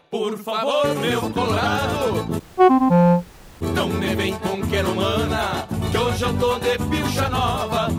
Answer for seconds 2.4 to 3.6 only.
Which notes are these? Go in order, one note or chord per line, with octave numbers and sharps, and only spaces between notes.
F#4
C4
C4
F3